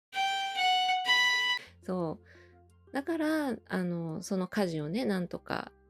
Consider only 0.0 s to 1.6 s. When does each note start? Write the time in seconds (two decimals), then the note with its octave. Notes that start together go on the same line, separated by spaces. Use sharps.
0.13 G5
0.57 F#5
1.06 B5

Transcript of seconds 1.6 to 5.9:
そう。だから、あの、その家事をね、なんとか